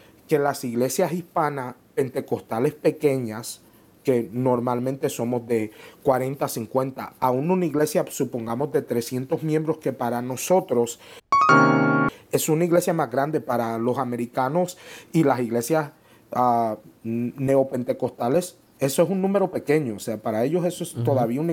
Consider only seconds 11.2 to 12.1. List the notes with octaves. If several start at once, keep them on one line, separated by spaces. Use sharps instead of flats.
C#6
D#6
C3 D#3 A#3 C#4 C#6 F6